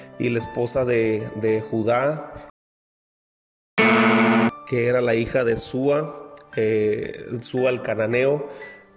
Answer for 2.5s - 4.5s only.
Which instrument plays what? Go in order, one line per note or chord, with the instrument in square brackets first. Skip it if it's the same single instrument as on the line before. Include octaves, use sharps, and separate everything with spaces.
[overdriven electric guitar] A#2 A3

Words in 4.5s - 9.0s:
que era la hija de Sua, eh, Sua el cananeo,